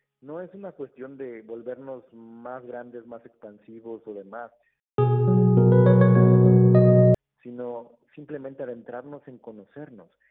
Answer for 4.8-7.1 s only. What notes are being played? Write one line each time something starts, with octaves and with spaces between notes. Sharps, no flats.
B2 G#4
F#3
B2 A#4
B4
F#3 C#5
C#5
B2 C#5
F#3
B2 D#5